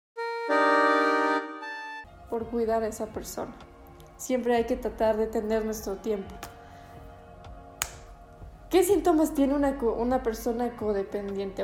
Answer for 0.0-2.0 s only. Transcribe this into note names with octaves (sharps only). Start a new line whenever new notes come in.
A#4
D4 D#4 G4 A#4 D5
A5